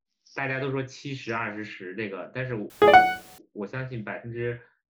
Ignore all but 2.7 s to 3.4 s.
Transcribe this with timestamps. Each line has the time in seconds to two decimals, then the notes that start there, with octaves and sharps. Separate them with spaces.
2.82 G#4
2.88 D5
2.93 F#5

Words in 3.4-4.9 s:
我相信百分之